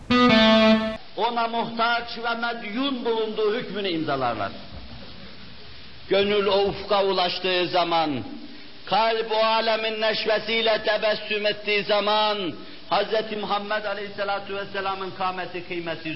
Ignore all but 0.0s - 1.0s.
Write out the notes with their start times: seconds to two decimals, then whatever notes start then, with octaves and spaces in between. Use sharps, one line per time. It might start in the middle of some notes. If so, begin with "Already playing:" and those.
0.11 B3
0.29 A3